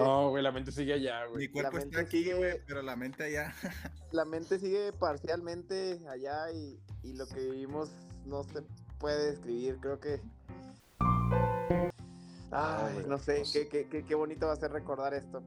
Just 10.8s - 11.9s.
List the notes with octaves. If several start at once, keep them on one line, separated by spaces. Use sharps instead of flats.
A#1 C6 D6
B4 C5 A5
F3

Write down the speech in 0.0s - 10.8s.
No, güey, la mente sigue allá, güey. Mi cuerpo La está aquí, sigue- güey, pero la mente allá. La mente sigue parcialmente allá y, y lo que vivimos no se puede describir. Creo que.